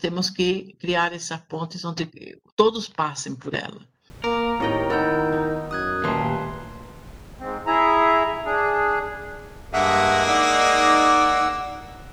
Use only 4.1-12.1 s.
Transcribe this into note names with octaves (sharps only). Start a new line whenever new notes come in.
A#3 A#4 D6
D#2 A2 C4 D#5 G5
D#3 B3 E4 E6 G6
D#4
F#2 D#6 F#6 G#6
D#2 A#2 G3 A3 B4 C6
G#2 C4
E4 G#4 E5 A#5
D4 G#4
G2 G#3 A#3 E5 F#5
D#4 D5 F#5 E6